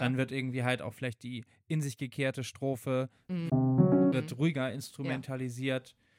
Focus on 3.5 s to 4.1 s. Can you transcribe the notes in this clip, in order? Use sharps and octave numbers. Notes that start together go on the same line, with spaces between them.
C3
F#3
C#4